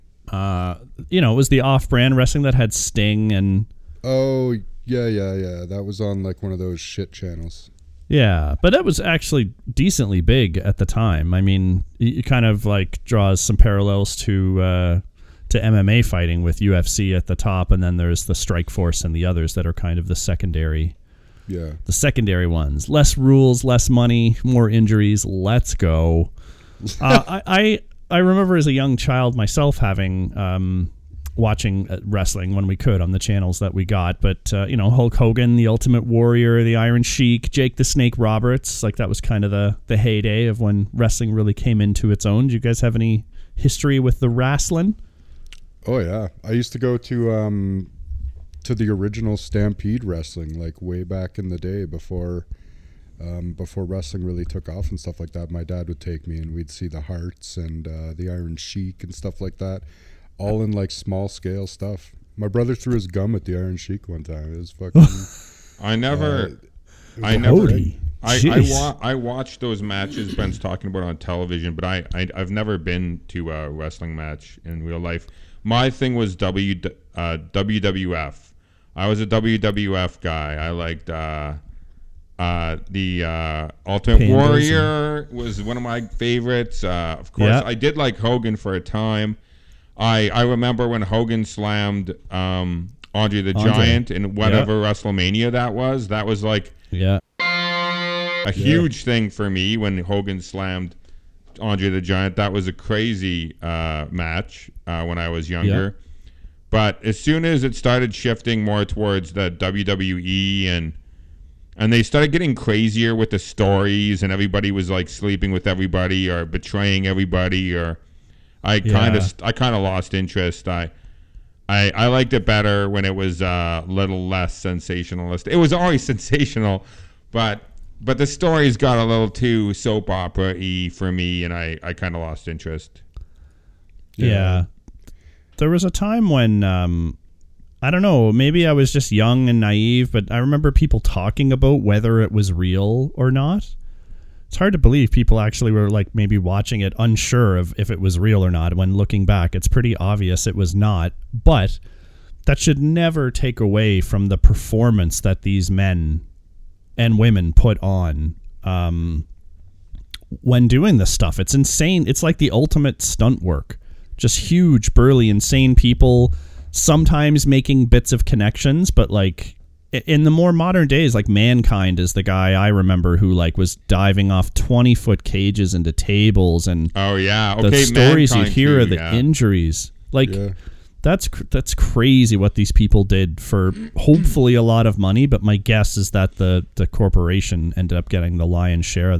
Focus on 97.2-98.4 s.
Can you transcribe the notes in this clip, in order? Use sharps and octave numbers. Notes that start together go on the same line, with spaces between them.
C5 F5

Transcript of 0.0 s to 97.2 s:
Uh, you know, it was the off-brand wrestling that had Sting and Oh, yeah, yeah, yeah. That was on like one of those shit channels. Yeah, but that was actually decently big at the time. I mean, it it kind of like draws some parallels to uh, to MMA fighting with UFC at the top, and then there's the Strikeforce and the others that are kind of the secondary Yeah. the secondary ones. Less rules, less money, more injuries. Let's go. uh, I, I I remember as a young child myself having um, watching uh, wrestling when we could on the channels that we got. But uh, you know, Hulk Hogan, the Ultimate Warrior, the Iron Sheik, Jake the Snake Roberts, like that was kind of the the heyday of when wrestling really came into its own. Do you guys have any history with the wrestling? Oh yeah. I used to go to um to the original Stampede wrestling like way back in the day before um, before wrestling really took off and stuff like that. My dad would take me and we'd see the Hearts and uh, the Iron Sheik and stuff like that, all in like small scale stuff. My brother threw his gum at the Iron Sheik one time. It was fucking. I never. Uh, I never. I I, wa- I watched those matches Ben's talking about on television, but I, I I've never been to a wrestling match in real life. My thing was W uh, WWF. I was a WWF guy. I liked uh, uh, the uh, Ultimate Pandas Warrior was one of my favorites. Uh, of course, Yeah. I did like Hogan for a time. I I remember when Hogan slammed um, Andre the Andre. Giant in whatever WrestleMania that was. That was like Yeah.